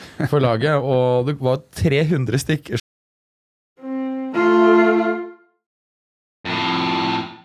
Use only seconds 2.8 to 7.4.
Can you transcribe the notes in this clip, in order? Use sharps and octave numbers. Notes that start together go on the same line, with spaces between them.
C4
A3 F4
F2 A2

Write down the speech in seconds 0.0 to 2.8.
for laget. Og det var 300 stykker